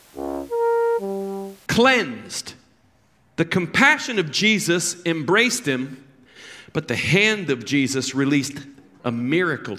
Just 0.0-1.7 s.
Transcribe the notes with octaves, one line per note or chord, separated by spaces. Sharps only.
C#2
A#4
G3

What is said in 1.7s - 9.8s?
cleansed, the compassion of Jesus embraced him, but the hand of Jesus released a miracle